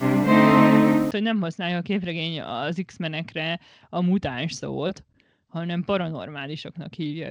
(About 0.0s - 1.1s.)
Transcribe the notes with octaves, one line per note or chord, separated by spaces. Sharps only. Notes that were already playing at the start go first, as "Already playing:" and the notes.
Already playing: C3 G3 D4
D3 A3 C4 D#4 C5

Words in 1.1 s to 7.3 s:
hogy nem használja a képregény az X-menekre a mutáns szót, hanem paranormálisoknak hívja